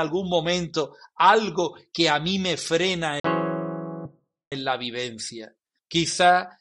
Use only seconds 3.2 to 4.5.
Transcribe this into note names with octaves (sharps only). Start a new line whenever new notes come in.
E3 F#3 C#4 G#4 C5 C#5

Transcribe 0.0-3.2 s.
algún momento algo que a mí me frena